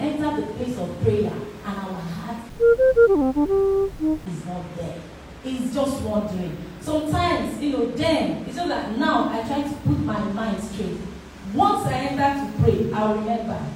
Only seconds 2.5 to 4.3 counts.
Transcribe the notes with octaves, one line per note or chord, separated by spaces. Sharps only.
A#4
C5
A#4
G4
D4
C4
D4
G4
D#4